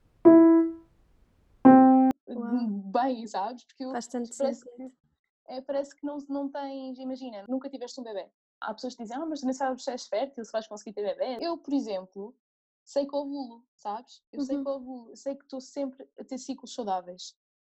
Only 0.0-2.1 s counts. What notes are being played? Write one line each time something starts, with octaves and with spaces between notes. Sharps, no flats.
E4
C4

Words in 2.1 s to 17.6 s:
Uau. Bem, sabes? Porque eu, Faz tanto parece sentido. Que, é, parece que não, não tens, imagina, nunca tiveste um bebê. Há pessoas que dizem, ah, mas tu nem sabes se és fértil, se vais conseguir ter bebê. Eu, por exemplo, sei que ovulo, sabes? Eu uhum. sei que ovulo, eu sei que estou sempre a ter ciclos saudáveis.